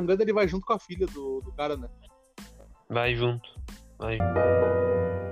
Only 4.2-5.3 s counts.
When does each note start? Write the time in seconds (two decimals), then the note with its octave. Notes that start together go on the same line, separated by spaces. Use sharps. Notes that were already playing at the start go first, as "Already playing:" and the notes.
Already playing: F#2 F3 B3 D5 F5
4.36 B4 D#5
4.62 B4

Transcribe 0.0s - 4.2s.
não me engano, ele vai junto com a filha do, do cara, né? Vai junto. Vai